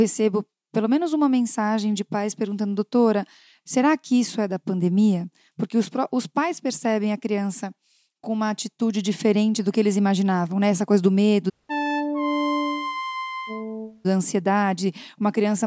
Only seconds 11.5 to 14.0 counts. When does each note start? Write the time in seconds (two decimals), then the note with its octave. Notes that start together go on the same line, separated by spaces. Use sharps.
11.71 D4 A5
12.17 C6
13.49 A3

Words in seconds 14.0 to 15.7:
da ansiedade, uma criança